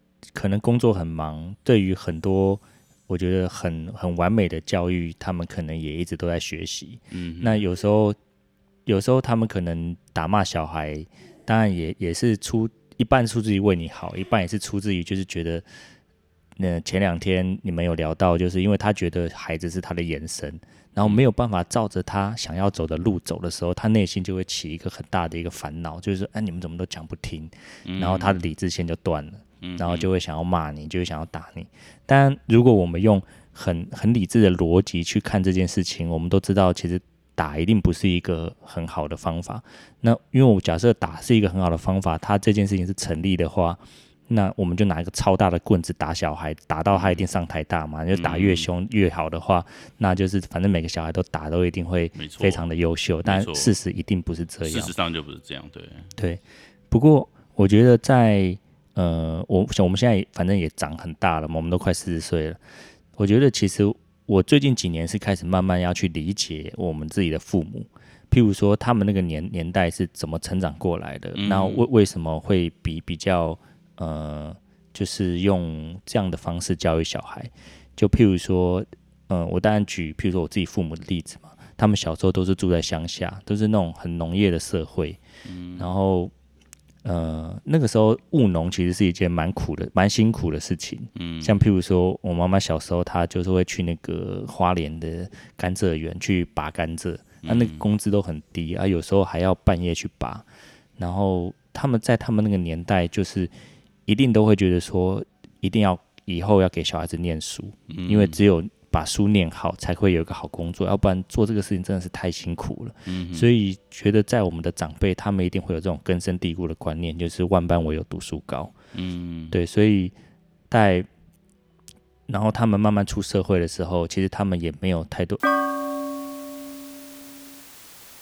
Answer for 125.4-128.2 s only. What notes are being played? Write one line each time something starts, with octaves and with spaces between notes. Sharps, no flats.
C#4 D5 C#6